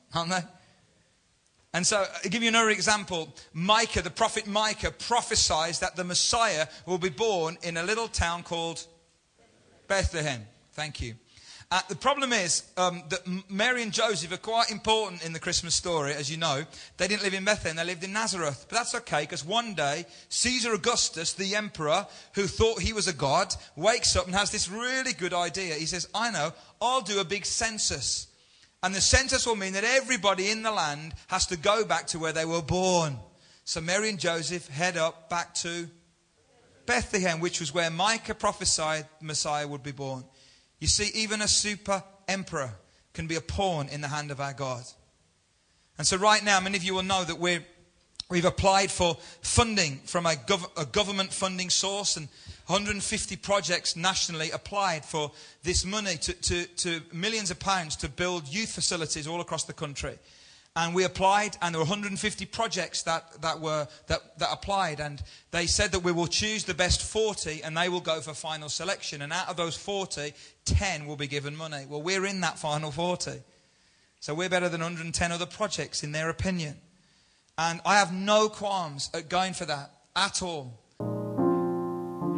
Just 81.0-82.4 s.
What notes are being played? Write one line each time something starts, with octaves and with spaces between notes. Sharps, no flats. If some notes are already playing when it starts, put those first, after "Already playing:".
Already playing: A#2 F3 G#3 D#4
F3 C4 F4
D3 F3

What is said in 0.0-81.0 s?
aren't they? And so, I'll give you another example. Micah, the prophet Micah, prophesies that the Messiah will be born in a little town called Bethlehem. Thank you. Uh, the problem is um, that Mary and Joseph are quite important in the Christmas story, as you know. They didn't live in Bethlehem, they lived in Nazareth. But that's okay, because one day, Caesar Augustus, the emperor, who thought he was a god, wakes up and has this really good idea. He says, I know, I'll do a big census. And the census will mean that everybody in the land has to go back to where they were born. So Mary and Joseph head up back to Bethlehem, which was where Micah prophesied Messiah would be born. You see, even a super emperor can be a pawn in the hand of our God. And so, right now, many of you will know that we're, we've applied for funding from a, gov- a government funding source, and 150 projects nationally applied for this money to, to, to millions of pounds to build youth facilities all across the country. And we applied, and there were 150 projects that, that, were, that, that applied. And they said that we will choose the best 40 and they will go for final selection. And out of those 40, 10 will be given money. Well, we're in that final 40. So we're better than 110 other projects, in their opinion. And I have no qualms at going for that at all.